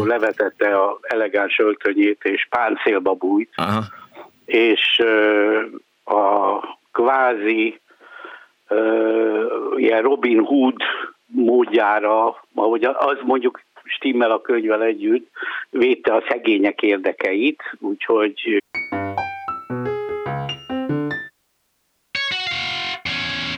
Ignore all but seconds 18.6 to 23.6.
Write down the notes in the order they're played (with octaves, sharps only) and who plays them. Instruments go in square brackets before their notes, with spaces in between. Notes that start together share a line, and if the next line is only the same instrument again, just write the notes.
[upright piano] C#7
G2
G5
E6
B2
G#4
G#4
C#2
F7
C4
D3
A6
[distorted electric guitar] C#5
F#4
F#4 F5
E2 C#4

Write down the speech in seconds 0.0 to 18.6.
akkor levetette a elegáns öltönyét és páncélba bújt, Aha. és a kvázi ilyen Robin Hood módjára, ahogy az mondjuk stimmel a könyvvel együtt, védte a szegények érdekeit, úgyhogy